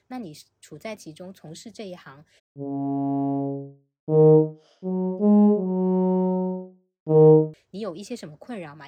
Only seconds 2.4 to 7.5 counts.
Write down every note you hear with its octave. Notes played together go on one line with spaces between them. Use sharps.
C#3
D#3
F#3
G#3
F#3
D#3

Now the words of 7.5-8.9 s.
你有一些什么困扰吗？